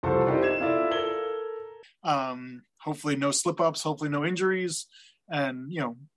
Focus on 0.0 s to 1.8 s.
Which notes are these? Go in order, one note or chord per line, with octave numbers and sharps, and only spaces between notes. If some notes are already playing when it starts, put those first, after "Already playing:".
C2 F3 A4 C5 A5 C#6
D#4 E4 G4 A#4 C5 D5
G#6 E7
E4 F4 A4 D5 E5
A4 A#4 G#6 G7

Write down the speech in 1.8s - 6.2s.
Um, hopefully no slip ups hopefully no injuries and you know